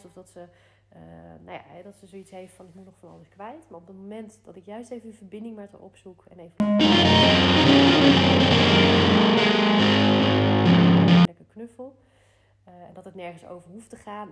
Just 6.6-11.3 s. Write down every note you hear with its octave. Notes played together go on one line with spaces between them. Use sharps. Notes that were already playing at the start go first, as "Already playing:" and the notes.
Already playing: G#3
F#2 D#4
F4
D#4
F#2 C4
D#4
D#3 C#4
F4
D#4
C#4
F#2 C4
C4
G#3 A#3
G#3
G#3
G#2 C4
G#2
F3
F3